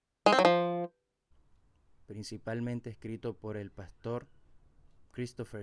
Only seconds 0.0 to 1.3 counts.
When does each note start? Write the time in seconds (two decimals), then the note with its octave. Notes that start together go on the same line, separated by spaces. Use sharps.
0.26 G#3
0.32 C4
0.39 F#3
0.45 F3